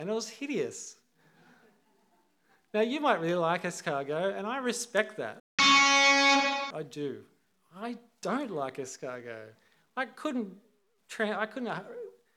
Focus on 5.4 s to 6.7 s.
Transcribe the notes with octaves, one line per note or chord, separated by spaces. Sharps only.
C#4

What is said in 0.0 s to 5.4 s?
And it was hideous. now, you might really like escargot, and I respect that.